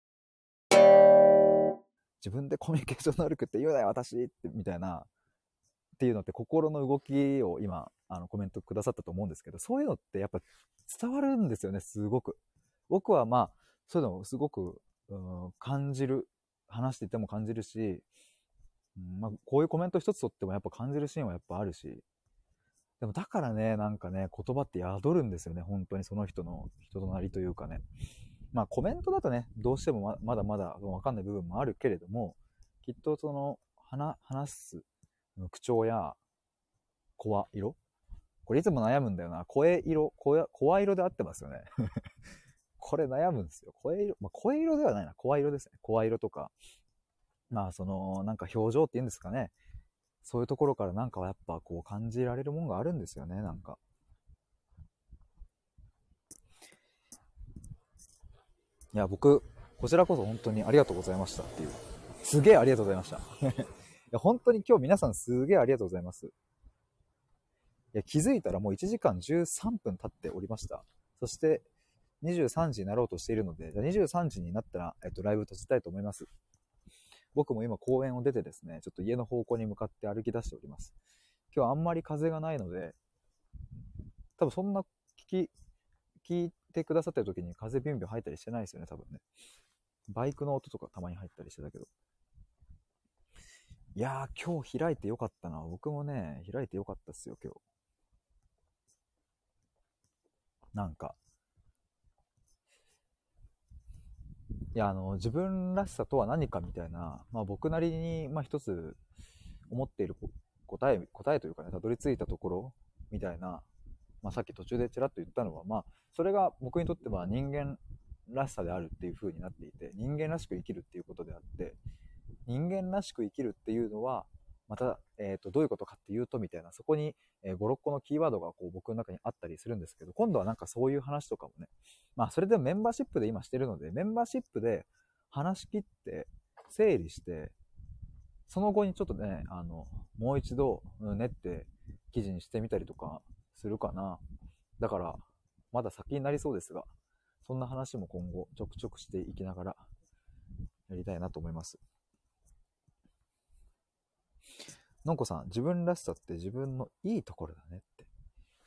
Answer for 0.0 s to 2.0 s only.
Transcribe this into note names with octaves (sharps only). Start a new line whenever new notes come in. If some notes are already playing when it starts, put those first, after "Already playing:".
D#2 G3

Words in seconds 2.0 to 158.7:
自分でコミュニケーション能力って言うなよ、私って、みたいな、っていうのって心の動きを今、あの、コメントくださったと思うんですけど、そういうのってやっぱ伝わるんですよね、すごく。僕はまあ、そういうのをすごく、うん、感じる。話していても感じるし、うん、まあ、こういうコメント一つとってもやっぱ感じるシーンはやっぱあるし、でもだからね、なんかね、言葉って宿るんですよね、本当にその人の人となりというかね。まあコメントだとね、どうしてもままだまだわかんない部分もあるけれども、きっとその、話、話す口調や声色？これいつも悩むんだよな。声色、声、声色で合ってますよね。これ悩むんですよ。声色、まあ、声色ではないな。声色ですね。声色とか。まあ、その、なんか表情って言うんですかね。そういうところからなんかはやっぱこう感じられるもんがあるんですよね、なんか。いや、僕、こちらこそ本当にありがとうございましたっていう。すげえありがとうございました。いや、本当に今日皆さんすげえありがとうございます。い や、気づいたらもう1時間13分経っておりました。そして、23時になろうとしているので、じゃ23時になったら、えっと、ライブ閉じたいと思います。僕も今公園を出てですね、ちょっと家の方向に向かって歩き出しております。今日あんまり風がないので、多分そんな聞き、聞いてくださってる時に風ビュンビュン入ったりしてないですよね、多分ね。バイクの音とかたまに入ったりしてたけど。いやー、今日開いてよかったな。僕もね、開いてよかったっすよ、今日。なんか。いや、あの、自分らしさとは何かみたいな、まあ僕なりに、まあ一つ思っている答え、答えというかね、たどり着いたところみたいな、まあさっき途中でちらっと言ったのは、まあそれが僕にとっては人間らしさであるっていう風になっていて、人間らしく生きるっていうことであって、人間らしく生きるっていうのは、また、えっ、ー、と、どういうことかっていうと、みたいな、そこに、えー、5、6個のキーワードがこう僕の中にあったりするんですけど、今度はなんかそういう話とかもね、まあ、それでもメンバーシップで今してるので、メンバーシップで話し切って、整理して、その後にちょっとね、あの、もう一度練って記事にしてみたりとかするかな。だから、まだ先になりそうですが、そんな話も今後ちょくちょくしていきながらやりたいなと思います。のんこさん、自分らしさって自分のいいところだねって。